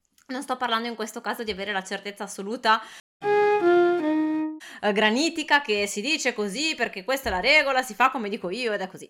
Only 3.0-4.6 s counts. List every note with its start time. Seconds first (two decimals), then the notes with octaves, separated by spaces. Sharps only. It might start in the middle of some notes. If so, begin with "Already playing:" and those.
3.23 G#4
3.63 F4
4.02 D#4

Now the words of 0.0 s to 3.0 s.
non sto parlando in questo caso di avere la certezza assoluta